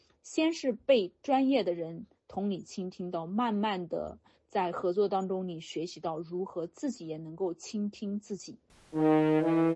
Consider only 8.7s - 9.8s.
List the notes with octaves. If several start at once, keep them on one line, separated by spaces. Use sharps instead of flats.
D#3
E3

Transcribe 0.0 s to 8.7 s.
先是被专业的人同理倾听到，慢慢的在合作当中，你学习到如何自己也能够倾听自己。